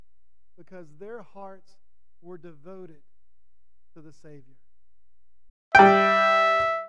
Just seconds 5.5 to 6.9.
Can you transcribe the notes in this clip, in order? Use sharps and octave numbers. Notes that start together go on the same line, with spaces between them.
G3 E5 G5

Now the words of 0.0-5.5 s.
because their hearts were devoted to the Savior.